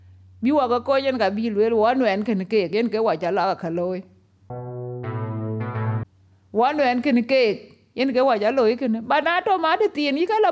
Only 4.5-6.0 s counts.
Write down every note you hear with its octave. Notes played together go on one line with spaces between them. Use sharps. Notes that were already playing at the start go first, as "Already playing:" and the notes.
Already playing: B2
A2
B2
A2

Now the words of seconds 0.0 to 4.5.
bi wa ka ko yen ka bi lwe wa no en ken ke yen ke wa cha la ka loy